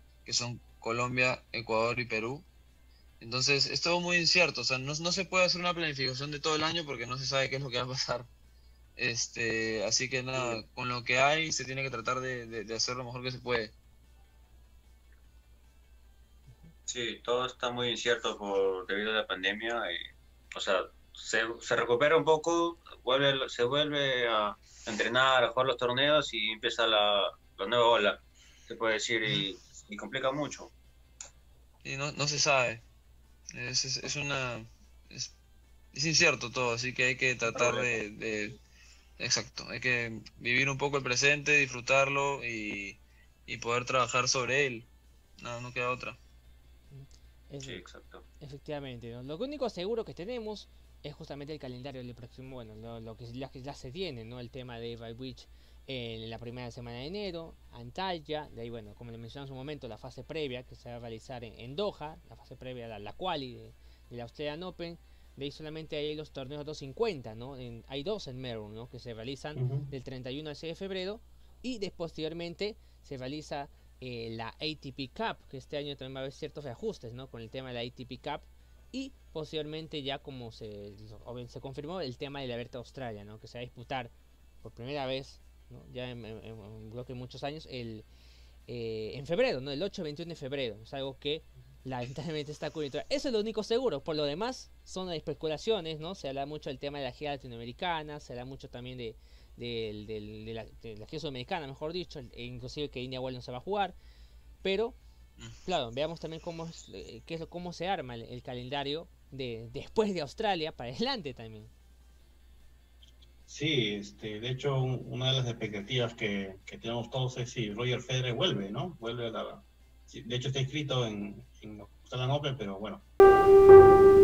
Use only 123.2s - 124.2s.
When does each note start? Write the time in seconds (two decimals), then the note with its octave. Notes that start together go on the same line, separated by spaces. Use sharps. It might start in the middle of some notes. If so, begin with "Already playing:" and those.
Already playing: G4
123.69 G4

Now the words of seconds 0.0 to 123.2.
que son Colombia, Ecuador y Perú. Entonces, es todo muy incierto, o sea, no, se puede hacer una planificación de todo el año porque no se sabe qué es lo que va a pasar. Este, así que nada, con lo que hay se tiene que tratar de hacer lo mejor que se puede. Sí, todo está muy incierto por debido a la pandemia. Y, o sea, se, se, recupera un poco, vuelve, se vuelve a entrenar, a jugar los torneos y empieza la, la nueva ola, se puede decir, y, complica mucho. Y no, no se sabe. Es, es, una. Es, incierto todo, así que hay que tratar de, de, Exacto, hay que vivir un poco el presente, disfrutarlo y, y poder trabajar sobre él. No, no queda otra sí, exacto. Efectivamente, lo único seguro que tenemos es justamente el calendario del próximo, bueno, lo, que ya, se tiene, ¿no? El tema de By Witch en la primera semana de enero, Antalya, de ahí, bueno, como le mencioné en su momento, la fase previa que se va a realizar en, Doha, la fase previa, la, la quali de, la Australian Open, de ahí solamente hay los torneos 250, ¿no? hay dos en Melbourne, ¿no? Que se realizan del 31 al 6 de febrero y después, posteriormente se realiza eh, la ATP Cup, que este año también va a haber ciertos ajustes ¿no? con el tema de la ATP Cup. Y posteriormente ya como se, se confirmó el tema de la Berta Australia, ¿no? que se va a disputar por primera vez, ¿no? ya en, en, muchos años, el, eh, en febrero, ¿no? el 8-21 de febrero. Es algo que lamentablemente está ocurriendo. Eso es lo único seguro. Por lo demás, son especulaciones, ¿no? Se habla mucho del tema de la gira latinoamericana, se habla mucho también de, del, del, de, la, de la mejor dicho, e inclusive que India igual no se va a jugar, pero mm. claro, veamos también cómo, es, eh, qué es, cómo se arma el, calendario de después de Australia para adelante también. Sí, este, de hecho, una de las expectativas que, que, tenemos todos es si Roger Federer vuelve, ¿no? Vuelve a la. De hecho, está inscrito en, en Australian Open, pero bueno,